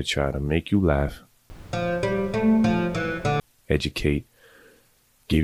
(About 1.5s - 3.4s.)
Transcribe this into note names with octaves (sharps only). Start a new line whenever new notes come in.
F3
G3
A3
F3
E3
D3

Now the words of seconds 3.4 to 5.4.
educate, give